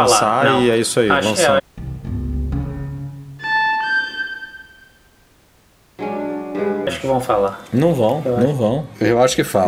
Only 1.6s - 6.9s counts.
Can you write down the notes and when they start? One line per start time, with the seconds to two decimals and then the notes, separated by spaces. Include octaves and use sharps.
1.77 C2
2.05 G1 C#2
2.52 C#3
3.41 A5
3.82 G6
5.99 F#3 G#3 C#4 D4
6.55 G2 C#3 G#3 B4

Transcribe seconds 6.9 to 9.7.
acho que vão falar. Não vão, não vão. Eu acho que fala.